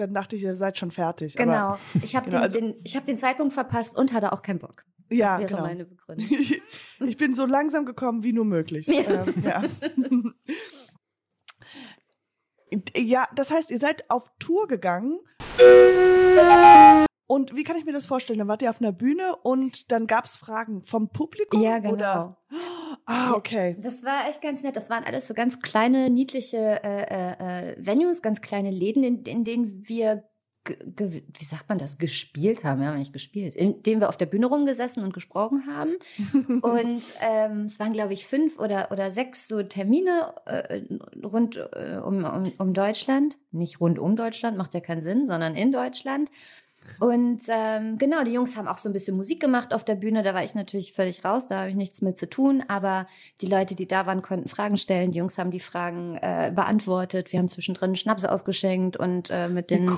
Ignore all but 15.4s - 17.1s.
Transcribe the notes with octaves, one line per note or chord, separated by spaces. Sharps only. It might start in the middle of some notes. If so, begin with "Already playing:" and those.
F#4 B4
F#4
F4 D#5
G#5
G#5
D#4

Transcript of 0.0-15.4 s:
Dann dachte ich, ihr seid schon fertig. Genau. Aber, Ich habe Genau, den, also- den, ich hab den Zeitpunkt verpasst und hatte auch keinen Bock. ja, das wäre genau. meine Begründung. Ich, ich bin so langsam gekommen wie nur möglich. Ja. Ähm, ja. Ja, das heißt, ihr seid auf Tour gegangen